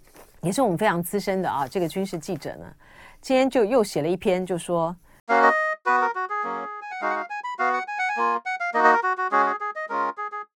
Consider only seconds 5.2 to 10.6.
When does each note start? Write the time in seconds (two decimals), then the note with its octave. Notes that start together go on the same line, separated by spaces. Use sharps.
5.29 A#3 C#4 F#4 F5
5.43 D#5
5.86 B3 F#4 B4
6.01 A#4
6.15 F#4
6.30 G#4
6.44 F#3 A#3 C#4
6.82 G#5
6.91 F#5
7.01 G#3 D#4 F#4 F5
7.10 F#5
7.16 F5
7.30 G#5
7.44 B5
7.59 B3 F#4 F5
7.73 F#5
7.88 G#5
7.99 F#5
8.09 G#5
8.17 A#3 F4
8.46 F#5
8.60 F5
8.74 A#3 D#4 F#4 D#5
8.84 D#5
8.93 A#4
9.03 F#4
9.18 F#4
9.31 G#3 C#4 F#4 G#4
9.46 G#4
9.60 G#4
9.75 D#5
9.89 G#3 C#4 F4 A#4
10.17 G#4
10.32 G#4